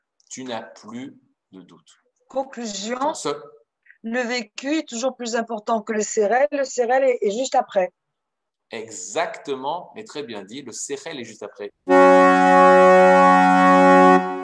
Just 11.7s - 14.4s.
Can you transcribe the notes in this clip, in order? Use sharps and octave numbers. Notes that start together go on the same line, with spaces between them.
F#3 C#4 F#4